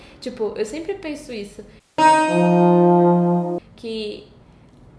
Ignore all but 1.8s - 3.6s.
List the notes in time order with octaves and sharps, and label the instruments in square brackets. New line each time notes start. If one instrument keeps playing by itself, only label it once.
[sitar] D#4
[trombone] F3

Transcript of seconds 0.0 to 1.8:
Tipo, eu sempre penso isso,